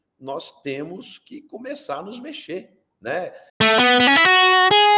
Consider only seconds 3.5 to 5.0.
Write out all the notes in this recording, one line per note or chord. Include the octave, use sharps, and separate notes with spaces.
A3
B3
B3
C#4
E4
F#4
G#4